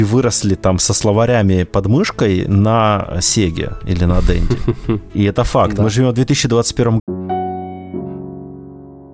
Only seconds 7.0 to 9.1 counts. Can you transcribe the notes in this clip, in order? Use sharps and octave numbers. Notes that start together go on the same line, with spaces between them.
F#2 F#3
F#4 F#5
C#2 C#3 F#3